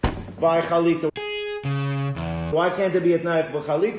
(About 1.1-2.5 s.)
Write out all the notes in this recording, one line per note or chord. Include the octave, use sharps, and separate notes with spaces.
G#4
C#3
E2